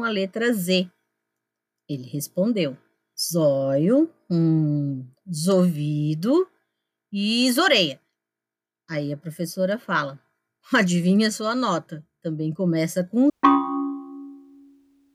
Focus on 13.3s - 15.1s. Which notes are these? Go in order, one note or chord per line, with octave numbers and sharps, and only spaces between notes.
C#4 F4 G5 C6 C#6 D#6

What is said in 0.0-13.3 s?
a letra Z. Ele respondeu: zóio, um ouvido e zoreia. Aí a professora fala: adivinha sua nota? Também começa com